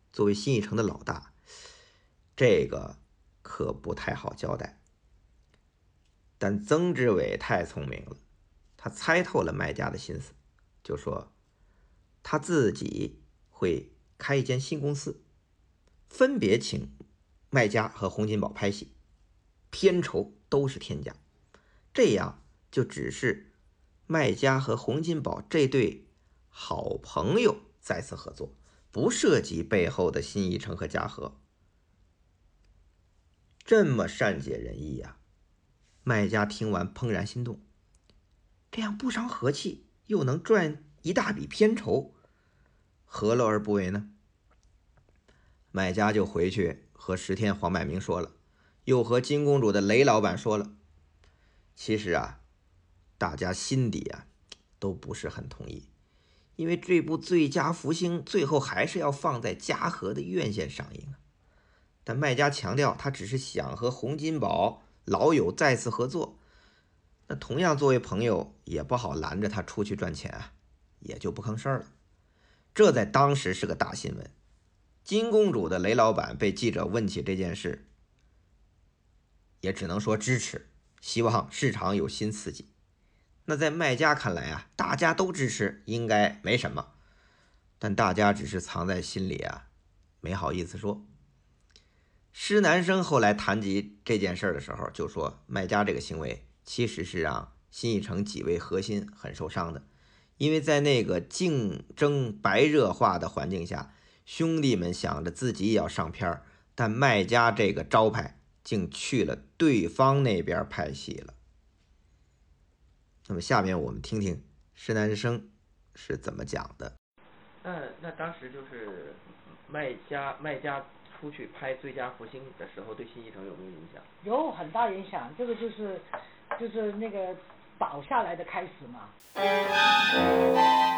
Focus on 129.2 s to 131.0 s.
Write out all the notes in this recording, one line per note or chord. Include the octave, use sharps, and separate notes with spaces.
G3 G#4 G5
G#5 A5 D#6 F#6 G6 A6
C2 F2
D#5 G5 A5 B5 C6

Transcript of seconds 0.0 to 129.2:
作为新艺城的老大，这个可不太好交代。但曾志伟太聪明了，他猜透了卖家的心思，就说他自己会开一间新公司，分别请卖家和洪金宝拍戏。片酬都是天价，这样就只是卖家和洪金宝这对好朋友再次合作，不涉及背后的新艺城和嘉禾。这么善解人意呀！卖家听完怦然心动，这样不伤和气，又能赚一大笔片酬，何乐而不为呢？卖家就回去和石天、黄百鸣说了。又和金公主的雷老板说了，其实啊，大家心底啊都不是很同意，因为这部《最佳福星》最后还是要放在嘉禾的院线上映啊。但卖家强调，他只是想和洪金宝老友再次合作，那同样作为朋友也不好拦着他出去赚钱啊，也就不吭声了。这在当时是个大新闻。金公主的雷老板被记者问起这件事。也只能说支持，希望市场有新刺激。那在卖家看来啊，大家都支持，应该没什么。但大家只是藏在心里啊，没好意思说。施南生后来谈及这件事儿的时候，就说卖家这个行为其实是让新艺城几位核心很受伤的，因为在那个竞争白热化的环境下，兄弟们想着自己也要上片儿，但卖家这个招牌。竟去了对方那边拍戏了。那么下面我们听听施南生是怎么讲的。那那当时就是卖家卖家出去拍《最佳福星》的时候，对新艺城有没有影响？有很大影响，这个就是就是那个倒下来的开始嘛。